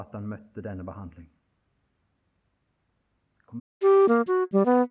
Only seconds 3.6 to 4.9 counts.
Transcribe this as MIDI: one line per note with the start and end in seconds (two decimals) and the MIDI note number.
3.82 4.06 67
4.09 4.22 58
4.27 4.44 66
4.52 4.63 55
4.66 4.82 59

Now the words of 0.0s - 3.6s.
at han møtte denne behandling. Hvor